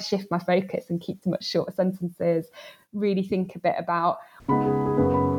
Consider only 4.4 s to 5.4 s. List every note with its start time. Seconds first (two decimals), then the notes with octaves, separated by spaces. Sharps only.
4.48 C#3 G#3 B3 D#4 B5
4.66 G#4
4.86 G#4
4.98 F#2 C#3 B3 B4
5.14 B5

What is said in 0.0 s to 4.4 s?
to shift my focus and keep to much shorter sentences, really think a bit about,